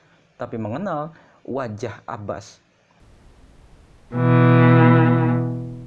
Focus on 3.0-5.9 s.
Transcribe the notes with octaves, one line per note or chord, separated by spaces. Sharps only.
B2 E3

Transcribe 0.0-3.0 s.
tapi mengenal wajah Abbas.